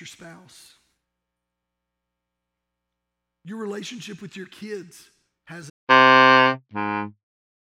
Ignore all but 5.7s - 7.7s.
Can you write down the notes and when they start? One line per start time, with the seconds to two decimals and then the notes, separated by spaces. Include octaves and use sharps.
5.90 C3
6.74 G#2